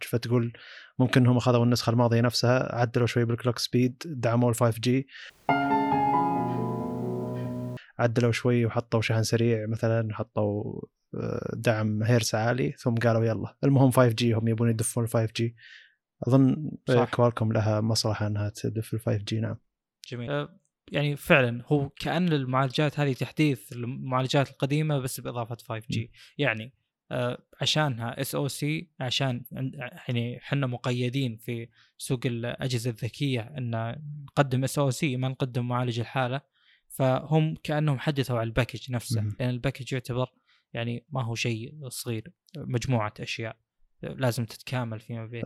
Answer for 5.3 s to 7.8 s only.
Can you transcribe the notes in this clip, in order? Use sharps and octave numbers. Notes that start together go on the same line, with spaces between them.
C#3 F5
G#3 A5
C#3 G#5
F3 B5
B2
A3
B2
F#3
B2
B2